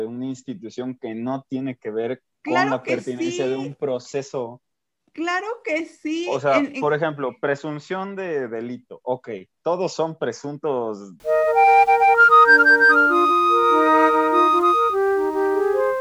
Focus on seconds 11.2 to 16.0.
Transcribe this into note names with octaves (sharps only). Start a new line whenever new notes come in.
A#4 D#5
A#4
G5
A#4
A#4 G5
A#4 G5
F6
A#4 D#6
D4 G6
F6
A#4 G6
G6
D4 D#6
F6
F4 D#6
F4
A#4
D#4
A#4
D#4
F4 D#6
F4
D#6
A#4
G4
D#4
G4
G#4
C5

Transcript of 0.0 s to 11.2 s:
una institución que no tiene que ver con la pertinencia de un proceso. Claro que sí. O sea, por ejemplo, presunción de delito. Ok, todos son presuntos